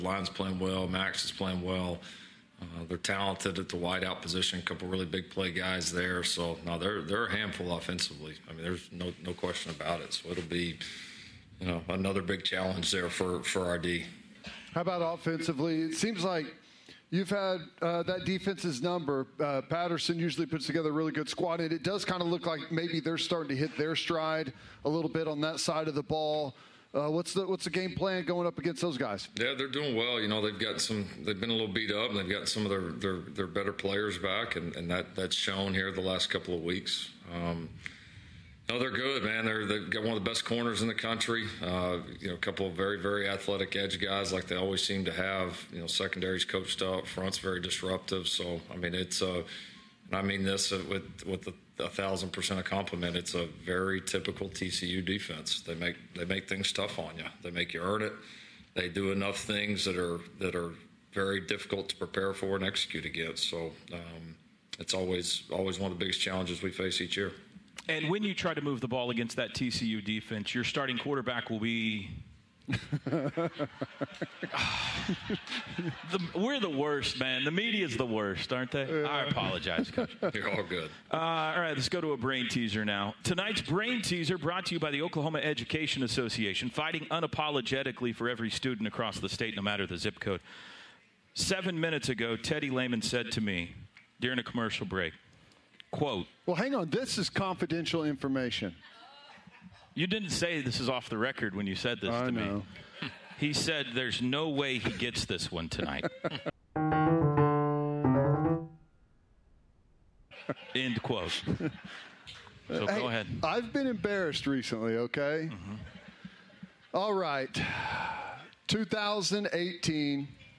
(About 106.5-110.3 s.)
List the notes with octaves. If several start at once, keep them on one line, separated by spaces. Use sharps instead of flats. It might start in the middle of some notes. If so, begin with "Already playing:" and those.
D#3
D#3
E3
D3
D3
C3
C#3
D3
D#3
E3